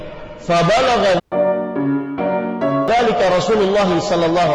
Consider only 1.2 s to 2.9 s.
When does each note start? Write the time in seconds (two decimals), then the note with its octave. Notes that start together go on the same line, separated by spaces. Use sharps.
1.32 F#3 A#3 D4 D5
1.75 C#3
2.18 F#3 A#3 D4
2.61 C#3 C#5 E5